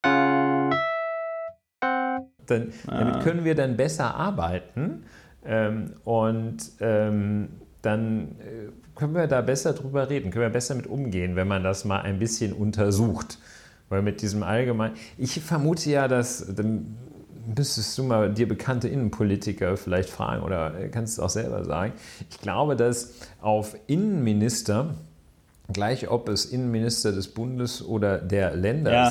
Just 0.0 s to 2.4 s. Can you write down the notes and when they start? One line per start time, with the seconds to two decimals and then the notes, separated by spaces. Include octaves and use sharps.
0.04 C#3 C#4 F4 F#5
0.71 E5
1.82 C4 C5 F#5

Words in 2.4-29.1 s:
Dann, ah. Damit können wir dann besser arbeiten ähm, und ähm, dann äh, können wir da besser drüber reden, können wir besser mit umgehen, wenn man das mal ein bisschen untersucht. Weil mit diesem allgemeinen, ich vermute ja, dass müsstest du mal dir bekannte Innenpolitiker vielleicht fragen oder kannst es auch selber sagen. Ich glaube, dass auf Innenminister, gleich ob es Innenminister des Bundes oder der Länder ja.